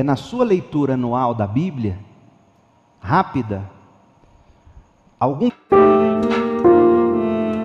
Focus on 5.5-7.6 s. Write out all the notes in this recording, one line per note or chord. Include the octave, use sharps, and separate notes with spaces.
A3 G4
A#3
A#3 F4
A3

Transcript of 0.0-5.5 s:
na sua leitura anual da Bíblia, rápida, algum